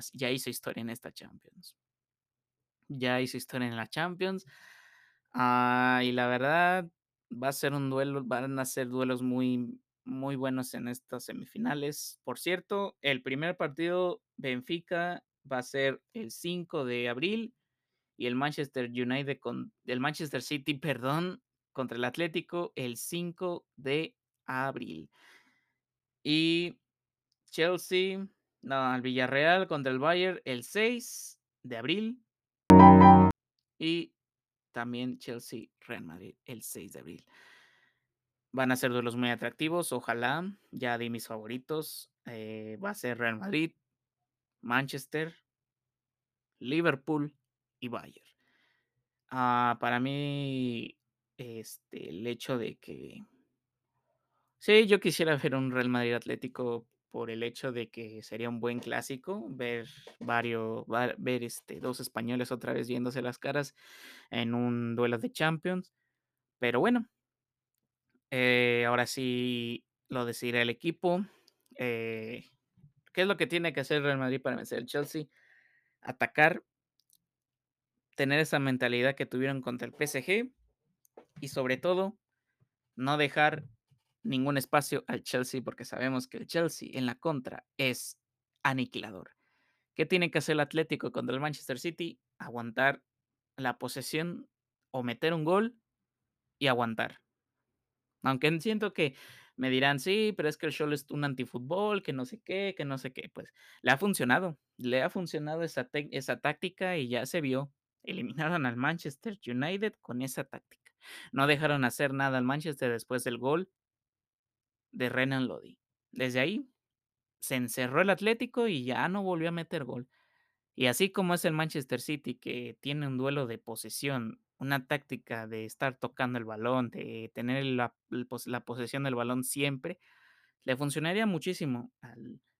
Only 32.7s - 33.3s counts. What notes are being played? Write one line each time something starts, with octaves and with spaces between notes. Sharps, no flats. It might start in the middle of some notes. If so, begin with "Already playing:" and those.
Already playing: F#2 D#3 F#3
G5 B5
G5 B5